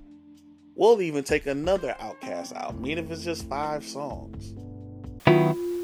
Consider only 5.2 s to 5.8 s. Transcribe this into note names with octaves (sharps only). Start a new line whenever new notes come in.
D#3 F#3 B3 E4 F4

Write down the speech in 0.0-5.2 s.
We'll even take another OutKast album, even if it's just five songs.